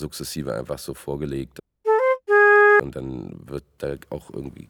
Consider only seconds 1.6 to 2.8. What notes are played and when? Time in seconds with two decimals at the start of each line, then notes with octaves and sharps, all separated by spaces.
1.85 A4
1.99 C5
2.28 G#4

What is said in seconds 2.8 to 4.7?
und dann wird da auch irgendwie